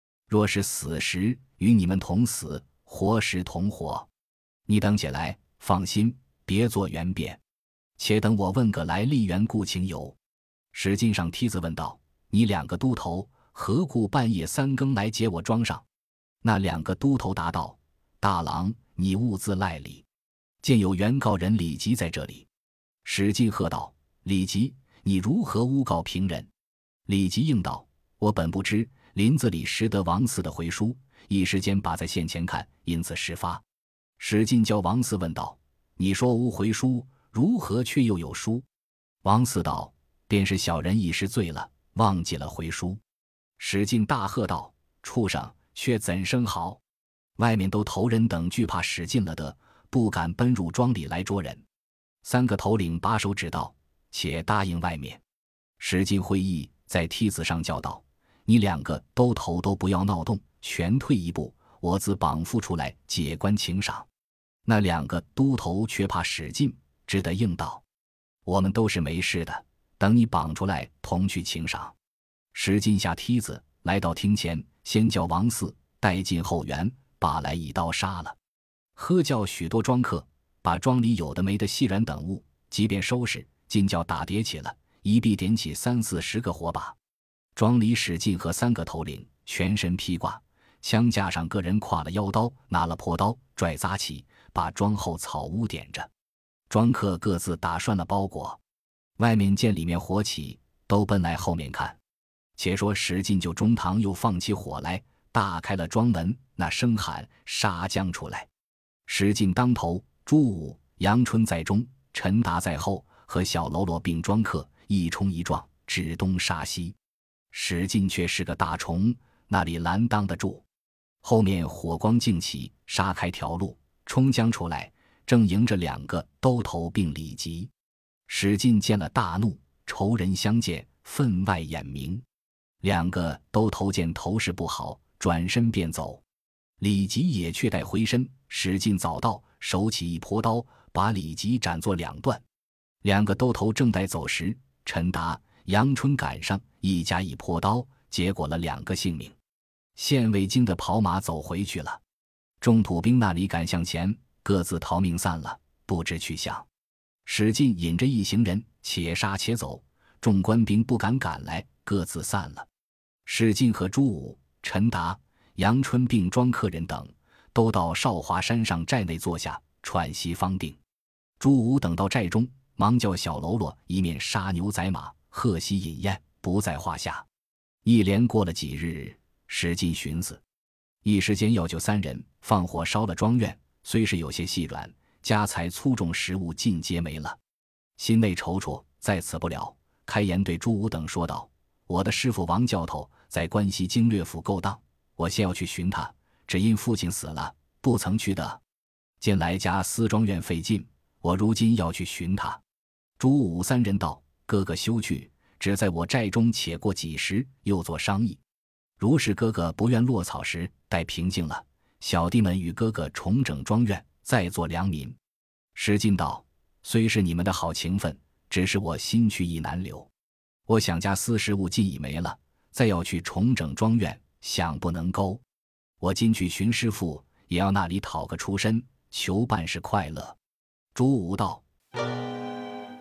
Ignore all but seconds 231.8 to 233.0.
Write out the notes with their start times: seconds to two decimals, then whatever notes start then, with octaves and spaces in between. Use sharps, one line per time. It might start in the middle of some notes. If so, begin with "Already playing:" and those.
231.94 G#2 B2 B3 A#4 D5 G5